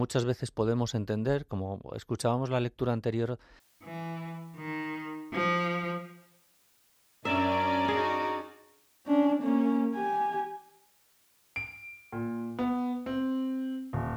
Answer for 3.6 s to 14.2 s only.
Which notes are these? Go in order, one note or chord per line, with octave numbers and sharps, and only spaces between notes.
E3
D#3
F3
F#2 F#3 C#4 D4 D5 E5 A#5
D#4 F#4 G#4
C#4 D4
A#3 C#4
G4 G#5
D7
A#2
B3
C4
D#1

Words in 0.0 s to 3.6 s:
muchas veces podemos entender, como escuchábamos la lectura anterior,